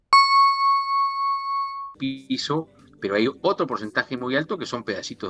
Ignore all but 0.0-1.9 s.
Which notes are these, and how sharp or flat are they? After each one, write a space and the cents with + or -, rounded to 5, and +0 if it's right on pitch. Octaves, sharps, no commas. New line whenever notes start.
C#6 -10